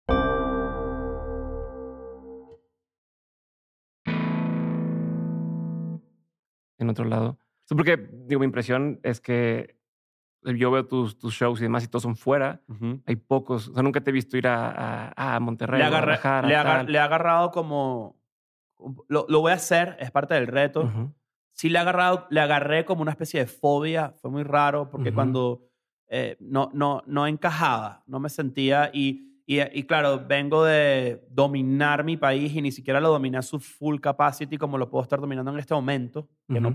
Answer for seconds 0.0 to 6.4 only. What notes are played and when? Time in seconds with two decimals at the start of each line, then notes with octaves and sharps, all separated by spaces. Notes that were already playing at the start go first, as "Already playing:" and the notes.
0.09 D#1 C2 C#4 C5 D6
4.07 E3 A3 B3 A4 B4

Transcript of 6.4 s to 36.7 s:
en otro lado? O sea, porque, digo, mi impresión es que yo veo tus, tus shows y demás y todos son fuera. Hay pocos. O sea, nunca te he visto ir a, a, a Monterrey, le, agarré- Guadalajara, le, aga- tal. le he agarrado como... Lo, lo voy a hacer, es parte del reto. Ujú. Sí le, agarrado, le agarré como una especie de fobia. Fue muy raro porque Ujú. cuando eh, no, no, no encajaba, no me sentía... Y, y, y claro, vengo de dominar mi país y ni siquiera lo dominé a su full capacity como lo puedo estar dominando en este momento, que no Ujú.